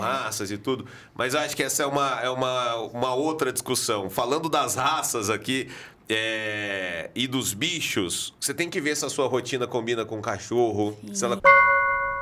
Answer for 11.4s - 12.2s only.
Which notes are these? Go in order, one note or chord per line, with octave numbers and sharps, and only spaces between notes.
C#5 B5 C#6 F#6 C7